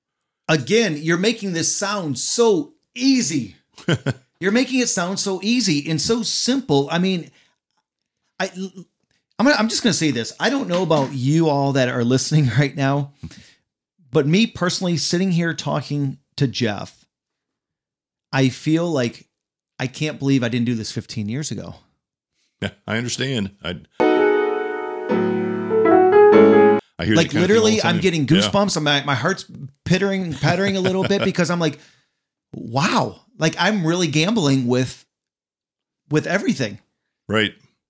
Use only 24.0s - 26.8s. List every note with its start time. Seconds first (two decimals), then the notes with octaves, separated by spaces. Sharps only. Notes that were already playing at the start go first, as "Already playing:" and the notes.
Already playing: B3 D#4 F#4 A4 D#5
24.17 G#4
25.09 A2 F#3 B3
25.70 A4
25.85 E4
25.91 F#4
26.12 G#4
26.32 A2 E3 G#3 C#4 A4
26.52 G#4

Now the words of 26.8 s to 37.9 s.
I hear like that kind of thing all literally i'm getting Yeah. goosebumps my, my heart's pittering pattering a little bit because i'm like wow like i'm really gambling with with everything Right.